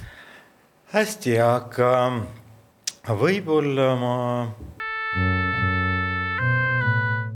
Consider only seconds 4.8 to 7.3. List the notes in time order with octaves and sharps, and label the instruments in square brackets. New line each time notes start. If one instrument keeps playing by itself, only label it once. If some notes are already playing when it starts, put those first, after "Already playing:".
Already playing: [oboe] A4
[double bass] F#2
F#2
[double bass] B2 [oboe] C5
[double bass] A2 [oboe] B4